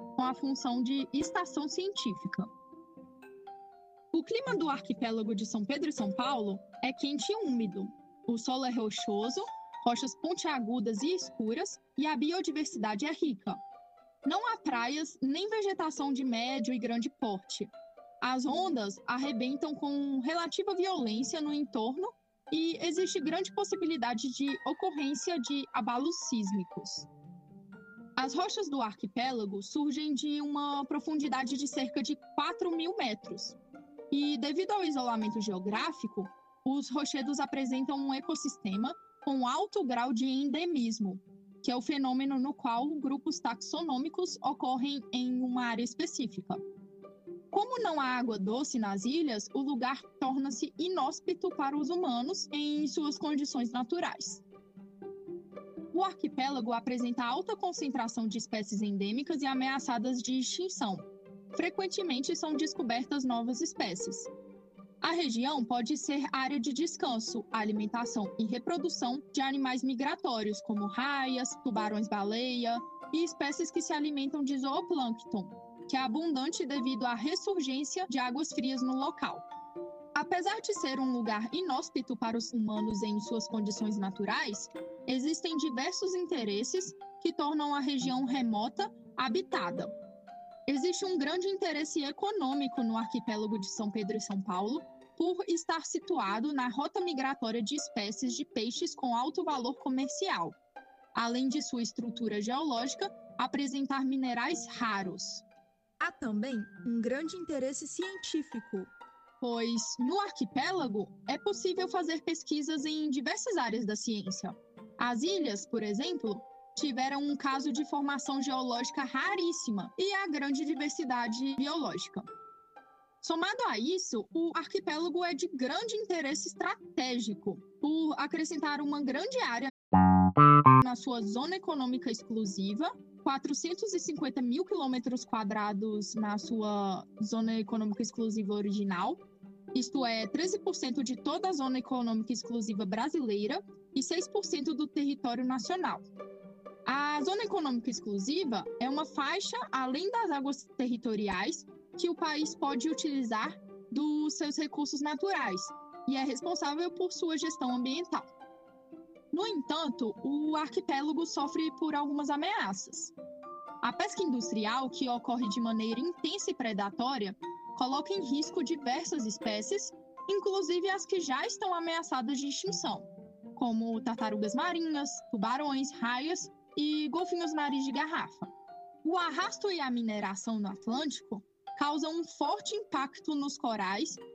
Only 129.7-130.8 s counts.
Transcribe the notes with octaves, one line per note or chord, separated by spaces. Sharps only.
F#2
D3
C3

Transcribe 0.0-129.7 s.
com a função de estação científica. O clima do arquipélago de São Pedro e São Paulo é quente e úmido. O solo é rochoso, rochas pontiagudas e escuras, e a biodiversidade é rica. Não há praias nem vegetação de médio e grande porte. As ondas arrebentam com relativa violência no entorno e existe grande possibilidade de ocorrência de abalos sísmicos. As rochas do arquipélago surgem de uma profundidade de cerca de 4 mil metros. E, devido ao isolamento geográfico, os rochedos apresentam um ecossistema com alto grau de endemismo, que é o fenômeno no qual grupos taxonômicos ocorrem em uma área específica. Como não há água doce nas ilhas, o lugar torna-se inóspito para os humanos em suas condições naturais. O arquipélago apresenta alta concentração de espécies endêmicas e ameaçadas de extinção. Frequentemente são descobertas novas espécies. A região pode ser área de descanso, alimentação e reprodução de animais migratórios, como raias, tubarões-baleia e espécies que se alimentam de zooplâncton, que é abundante devido à ressurgência de águas frias no local. Apesar de ser um lugar inóspito para os humanos em suas condições naturais, existem diversos interesses que tornam a região remota habitada. Existe um grande interesse econômico no arquipélago de São Pedro e São Paulo por estar situado na rota migratória de espécies de peixes com alto valor comercial, além de sua estrutura geológica apresentar minerais raros. Há também um grande interesse científico, pois no arquipélago é possível fazer pesquisas em diversas áreas da ciência. As ilhas, por exemplo, tiveram um caso de formação geológica raríssima e a grande diversidade biológica. Somado a isso, o arquipélago é de grande interesse estratégico, por acrescentar uma grande área